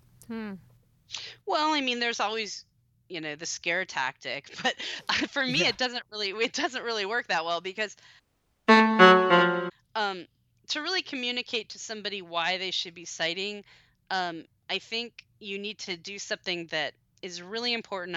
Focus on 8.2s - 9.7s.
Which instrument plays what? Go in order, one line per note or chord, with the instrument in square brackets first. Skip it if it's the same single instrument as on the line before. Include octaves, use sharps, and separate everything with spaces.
[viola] A3
F#3
F3